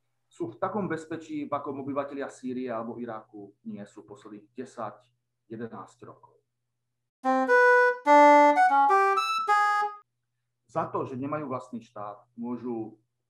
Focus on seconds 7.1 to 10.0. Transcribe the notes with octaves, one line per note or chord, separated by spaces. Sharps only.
C4
B4
D4
F#5
C#4
G4
E6
G#4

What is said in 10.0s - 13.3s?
Za to, že nemajú vlastný štát, môžu